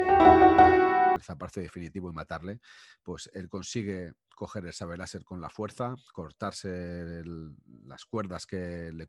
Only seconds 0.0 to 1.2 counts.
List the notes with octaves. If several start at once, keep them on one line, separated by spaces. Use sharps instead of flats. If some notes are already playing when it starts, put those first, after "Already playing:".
Already playing: F#4
G4
E4
F#4
F#4
F#4